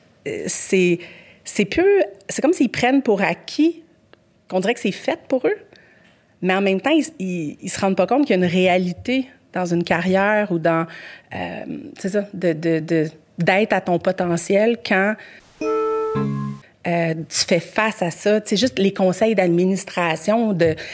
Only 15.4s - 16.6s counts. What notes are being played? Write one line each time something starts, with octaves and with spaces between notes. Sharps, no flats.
D#4 A4
C#3 G#3 C6